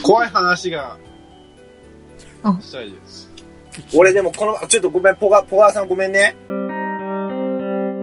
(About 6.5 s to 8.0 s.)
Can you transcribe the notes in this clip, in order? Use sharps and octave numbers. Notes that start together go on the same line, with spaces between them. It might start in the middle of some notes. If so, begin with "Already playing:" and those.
Already playing: G3 C4
D#4
G3
C4
G3